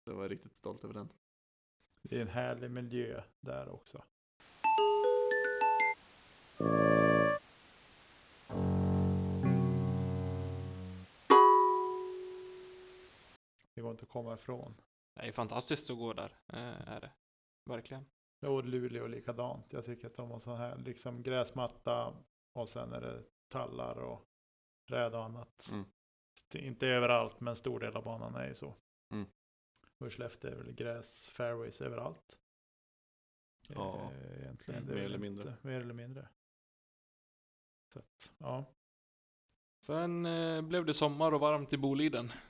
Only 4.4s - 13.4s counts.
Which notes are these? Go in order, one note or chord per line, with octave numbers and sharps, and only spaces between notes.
A5
G#4
B4
A6
F#6
A5
C7
A1 C#5 D5
F#1
F#2 C3 F#3
F#4 G#4 B5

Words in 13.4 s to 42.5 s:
Det går inte att komma ifrån. Det är fantastiskt att gå där, eh, är det. Verkligen. Och Luleå likadant. Jag tycker att de har sån här liksom gräsmatta och sen är det tallar och träd och annat. Mm. Inte överallt men stor del av banan är ju så. Mm. Och Skellefteå är väl gräs, fairways överallt. Ja, Eh, egentligen. mer eller inte- mindre. Mer eller mindre. Så att, ja. Sen eh, blev det sommar och varmt i Boliden.